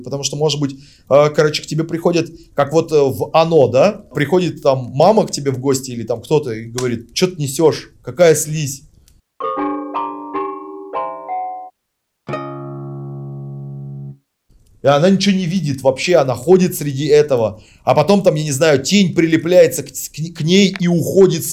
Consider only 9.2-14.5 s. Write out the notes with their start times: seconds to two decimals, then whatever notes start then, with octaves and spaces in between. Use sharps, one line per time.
9.40 A4 C5 C#6
9.57 D4 F4 G4 C#5 G#5 C#6
9.94 D5 F5 A5 A#5 C6 D6
10.34 D#4 G4 G#5 B5 C#6
10.93 C5 D5 E5 G#5 A#5 C6
11.29 F#5
12.29 C#2 D#5